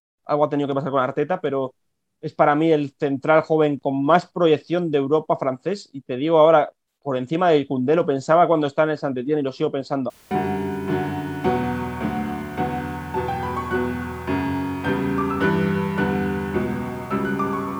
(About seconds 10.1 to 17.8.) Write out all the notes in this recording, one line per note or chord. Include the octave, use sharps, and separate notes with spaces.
F#2 D3 G3 F#5
F#2 D3 F#3
E2 B2 F#3 F#5
D2 D3 F#3
E2 D3 F#3 F#5
E2 B2 F#3 A5
G5
B5
C#6
E2 B2 F#3 F#6
F#2 C#3 F#3
E2 C#3 G3 G6
D6
E6
G2 E3 G3 F#6
E2 D3 G3 F#6
C#2 B2 F#3
C#2 C#3 G3 E6
F#6
D6
C#6